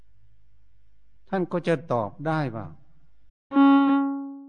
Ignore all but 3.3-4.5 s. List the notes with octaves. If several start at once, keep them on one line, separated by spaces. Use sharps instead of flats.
C#4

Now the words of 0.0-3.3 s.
ท่านก็จะตอบได้ว่า